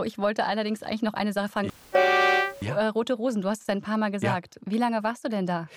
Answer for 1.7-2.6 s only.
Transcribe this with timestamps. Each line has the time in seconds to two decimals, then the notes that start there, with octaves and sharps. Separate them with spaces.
1.95 F#4 G4 C#5 D5